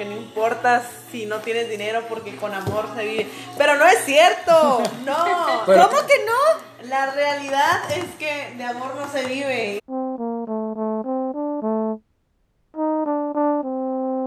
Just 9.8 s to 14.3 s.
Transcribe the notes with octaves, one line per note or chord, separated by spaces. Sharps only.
C4
A#3
A3
A3
C4
D4
A3
D#4
D4
D4
C4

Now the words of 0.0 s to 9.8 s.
Que no importa si no tienes dinero porque con amor se vive. Pero no es cierto. No. Pero- ¿Cómo que no? La realidad es que de amor no se vive.